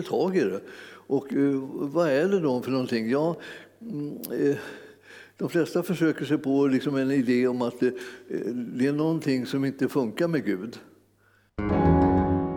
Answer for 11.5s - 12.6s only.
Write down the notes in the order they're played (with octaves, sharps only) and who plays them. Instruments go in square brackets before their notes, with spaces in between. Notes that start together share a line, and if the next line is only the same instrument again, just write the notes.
[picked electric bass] G#2
[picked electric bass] F#2 [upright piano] E3 G#3 C#4 F#4
[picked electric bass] E2
F#2
F#2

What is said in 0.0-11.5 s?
tag i det. Och eh, vad är det då för någonting? Ja, mm, eh, de flesta försöker sig på liksom en idé om att det, det, är någonting som inte funkar med Gud.